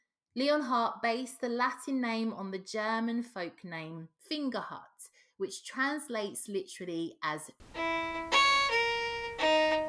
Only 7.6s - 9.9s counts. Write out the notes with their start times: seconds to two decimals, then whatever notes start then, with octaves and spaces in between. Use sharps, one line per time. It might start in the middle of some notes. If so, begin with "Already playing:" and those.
7.74 E4
8.31 C#5
8.70 A#4
9.38 D#4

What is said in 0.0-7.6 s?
Leonhard based the Latin name on the German folk name Fingerhut, which translates literally as